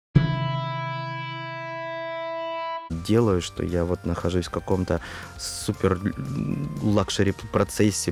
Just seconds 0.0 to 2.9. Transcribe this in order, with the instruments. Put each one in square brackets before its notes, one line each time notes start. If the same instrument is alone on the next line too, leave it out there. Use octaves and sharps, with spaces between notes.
[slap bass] C3 D#3 E3 [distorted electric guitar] E4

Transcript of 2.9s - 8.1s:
делаю, что я вот нахожусь в каком-то супер luxury процессе